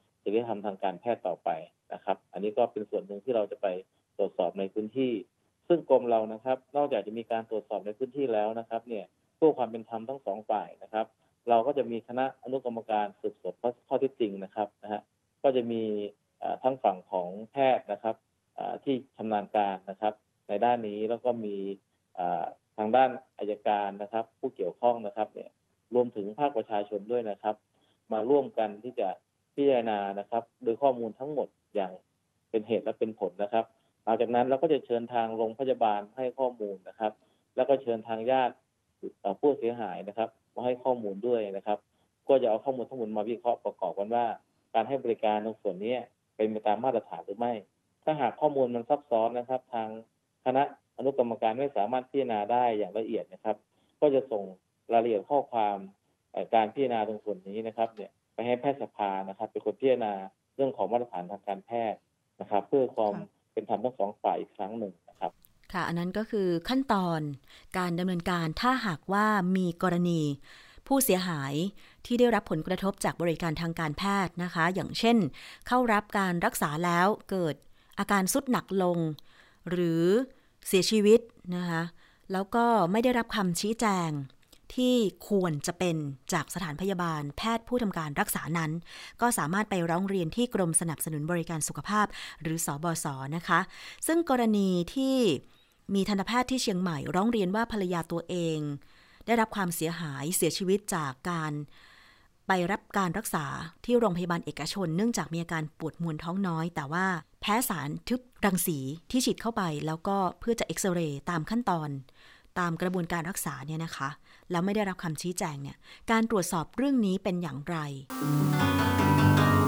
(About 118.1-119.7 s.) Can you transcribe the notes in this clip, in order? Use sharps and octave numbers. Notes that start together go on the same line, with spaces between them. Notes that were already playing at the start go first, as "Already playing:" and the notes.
Already playing: A#3 C4
D3
F#3
D4
F#2 B3 C#4
F#2 A3 B3
D3 G3 A3
G1 G3 A3
F#2 G#3 A#3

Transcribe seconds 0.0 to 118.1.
จริยธรรมทางการแพทย์ต่อไปนะครับ อันนี้ก็เป็นส่วนหนึ่งที่เราจะไปตรวจสอบในพื้นที่ซึ่งกรมเรานะครับ นอกจากจะมีการตรวจสอบในพื้นที่แล้วนะครับ เนี่ยเพื่อความเป็นธรรมทั้งสองฝ่ายนะครับเราก็จะมีคณะอนุกรรมการสืบสวนข้อเท็จจริงนะครับนะฮะก็จะมีทั้งฝั่งของแพทย์นะครับที่ชำนาญการนะครับในด้านนี้แล้วก็มีทางด้านอายการนะครับ ผู้เกี่ยวข้องนะครับเนี่ยรวมถึงภาคประชาชนด้วยนะครับมาร่วมกันที่จะพิจารณานะครับ โดยข้อมูลทั้งหมดอย่างเป็นเหตุและเป็นผลนะครับหลังจากนั้นเราก็จะเชิญทางโรงพยาบาลให้ข้อมูลนะครับแล้วก็เชิญทางญาติผู้เสียหายนะครับมาให้ข้อมูลด้วยนะครับก็จะเอาข้อมูลทั้งหมดมาวิเคราะห์ประกอบกันว่าการให้บริการในส่วนนี้เป็นไปตามมาตรฐานหรือไม่ถ้าหากข้อมูลมันซับซ้อนนะครับ ทางคณะอนุกรรมการไม่สามารถพิจารณาได้อย่างละเอียดนะครับก็จะส่งรายละเอียดข้อความการพิจารณาตรงส่วนนี้นะครับเนี่ยไปให้แพทยสภานะครับเป็นคนพิจารณาเรื่องของมาตรฐานทางการแพทย์นะครับ เพื่อความเป็นธรรมทั้งสองฝ่ายอีกครั้งหนึ่งนะครับค่ะ อันนั้นก็คือขั้นตอนการดำเนินการถ้าหากว่ามีกรณีผู้เสียหายที่ได้รับผลกระทบจากบริการทางการแพทย์นะคะ อย่างเช่นเข้ารับการรักษาแล้วเกิดอาการสุดหนักลงหรือเสียชีวิตนะคะแล้วก็ไม่ได้รับคำชี้แจงที่ควรจะเป็นจากสถานพยาบาล แพทย์ผู้ทำการรักษานั้นก็สามารถไปร้องเรียนที่กรมสนับสนุนบริการสุขภาพหรือสอบศนะคะซึ่งกรณีที่มีทันตแพทย์ที่เชียงใหม่ ร้องเรียนว่าภรรยาตัวเองได้รับความเสียหายเสียชีวิตจากการไปรับการรักษาที่โรงพยาบาลเอกชน เนื่องจากมีอาการปวดมวนท้องน้อย แต่ว่าแพ้สารทึบรังสีที่ฉีดเข้าไป แล้วก็เพื่อจะเอ็กซเรย์ตามขั้นตอนตามกระบวนการรักษาเนี่ยนะคะแล้วไม่ได้รับคำชี้แจงเนี่ยการตรวจสอบเรื่องนี้เป็นอย่างไร